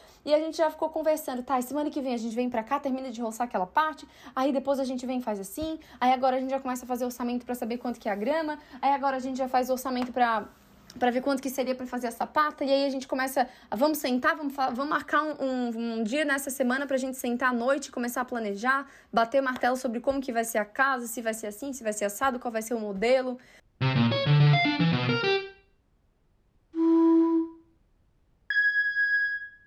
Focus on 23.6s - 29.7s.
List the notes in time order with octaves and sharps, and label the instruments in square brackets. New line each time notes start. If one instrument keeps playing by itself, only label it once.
[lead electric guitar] C3
A#2
C#5
D3
D3
F5
D4
E3
B2
A#4
G4
[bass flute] E4
[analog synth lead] G#6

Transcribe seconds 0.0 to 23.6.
E a gente já ficou conversando, tá? Semana que vem a gente vem pra cá, termina de roçar aquela parte, aí depois a gente vem e faz assim, aí agora a gente já começa a fazer orçamento para saber quanto que é a grama, aí agora a gente já faz orçamento para para ver quanto que seria para fazer a sapata. E aí a gente começa, vamos sentar, vamos, vamos marcar um, um, um dia nessa semana pra gente sentar à noite, começar a planejar, bater martelo sobre como que vai ser a casa, se vai ser assim, se vai ser assado, qual vai ser o modelo.